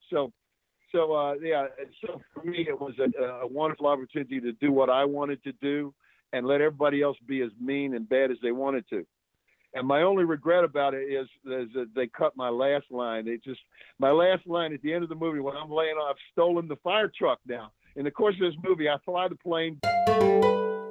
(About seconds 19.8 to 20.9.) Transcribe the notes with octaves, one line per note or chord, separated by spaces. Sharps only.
F5
A3
G3
B4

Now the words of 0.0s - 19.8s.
so. So uh, yeah, so for me, it was a, a wonderful opportunity to do what I wanted to do, and let everybody else be as mean and bad as they wanted to. And my only regret about it is, is that they cut my last line. They just my last line at the end of the movie when I'm laying off, stolen the fire truck now. In the course of this movie, I fly the plane,